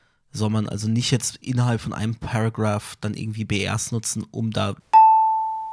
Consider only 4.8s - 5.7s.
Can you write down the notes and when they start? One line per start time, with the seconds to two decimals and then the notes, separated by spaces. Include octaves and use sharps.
4.93 A5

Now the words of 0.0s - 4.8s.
soll man also nicht jetzt innerhalb von einem Paragraph dann irgendwie BRs nutzen, um da